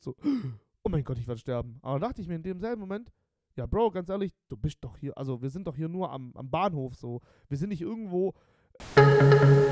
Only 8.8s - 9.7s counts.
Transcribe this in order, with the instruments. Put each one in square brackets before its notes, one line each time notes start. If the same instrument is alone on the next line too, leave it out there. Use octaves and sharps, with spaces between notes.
[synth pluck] C#3 G#4
C#3
G#4
C#3